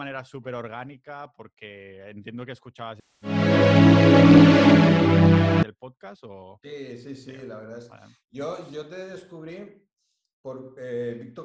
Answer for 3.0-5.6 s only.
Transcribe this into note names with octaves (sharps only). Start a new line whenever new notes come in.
G#2 E3 C#4
D4
G2 E3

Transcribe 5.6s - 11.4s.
el podcast o... Sí, sí, sí, la verdad es... Yo, yo te descubrí por eh, Víctor